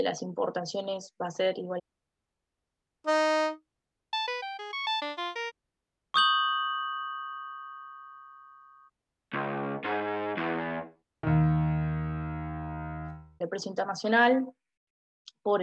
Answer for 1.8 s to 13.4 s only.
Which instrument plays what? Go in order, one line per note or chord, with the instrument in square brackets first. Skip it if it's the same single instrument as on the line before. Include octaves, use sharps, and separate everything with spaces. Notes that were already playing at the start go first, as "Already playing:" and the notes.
[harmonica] D#4
[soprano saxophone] A5
B4
G5
G#4
C#6
A5
D4
F4
A#4
[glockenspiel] C#6 D#6 G6 F#7
[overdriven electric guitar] C#2
G#2
E2
[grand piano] D#2 D#3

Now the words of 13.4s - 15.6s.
al precio internacional por